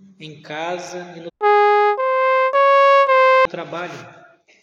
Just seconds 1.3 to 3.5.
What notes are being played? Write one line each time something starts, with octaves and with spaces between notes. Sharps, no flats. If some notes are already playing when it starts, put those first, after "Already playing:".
G#4
C5
C#5
C5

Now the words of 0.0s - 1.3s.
em casa e no